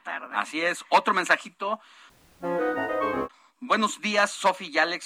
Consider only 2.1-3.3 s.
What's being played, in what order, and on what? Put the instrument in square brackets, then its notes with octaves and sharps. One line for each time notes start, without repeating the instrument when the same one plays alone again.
[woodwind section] F3 C#4
B3 D#4 F#5
A2 A3 C#4 F#5 A#5
D#4 B4 C5 D#5
G#2 A3 D4 C5 C#6
C#2 C4 G#4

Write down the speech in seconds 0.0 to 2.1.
tarde. Así es. Otro mensajito.